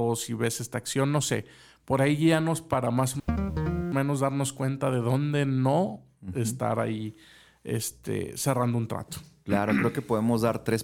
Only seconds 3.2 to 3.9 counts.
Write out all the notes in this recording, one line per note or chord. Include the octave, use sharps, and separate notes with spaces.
D#2 A#3
G3
D#2
D#3
D#2 F3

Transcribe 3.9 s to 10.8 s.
menos darnos cuenta de dónde no estar ahí este, cerrando un trato. Claro, creo que podemos dar tres